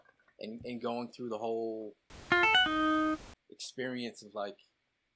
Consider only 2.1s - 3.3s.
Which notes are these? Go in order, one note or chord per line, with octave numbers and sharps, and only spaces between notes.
F4
A4
F#5
D#4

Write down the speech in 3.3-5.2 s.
experience of like,